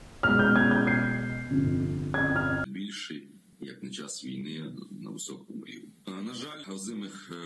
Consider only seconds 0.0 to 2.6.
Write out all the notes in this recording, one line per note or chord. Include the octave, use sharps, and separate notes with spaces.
B1 B2 G#3 F6
G6
G#6
G6
C7
G1 F2 C3
G#6
F6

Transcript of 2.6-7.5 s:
більший. Як на час війни на високому рівні. На жаль, озимих